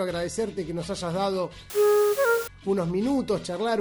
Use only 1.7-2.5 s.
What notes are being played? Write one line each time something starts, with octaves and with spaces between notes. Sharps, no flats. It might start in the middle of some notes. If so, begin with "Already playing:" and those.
G#4
C#5
A#4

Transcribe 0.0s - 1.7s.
agradecerte que nos hayas dado